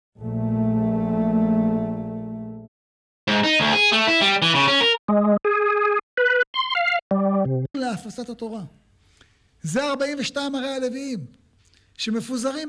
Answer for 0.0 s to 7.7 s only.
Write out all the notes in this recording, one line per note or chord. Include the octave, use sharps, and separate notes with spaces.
A#1 A3
G#2
D#4
D2
G#4
A3
E4
G3
E3
C#3
C#4
A#4
G#3
G#4
B4
C6
F5
G3
C3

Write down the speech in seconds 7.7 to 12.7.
להפצת התורה. זה 42 ערי הלוויים, שמפוזרים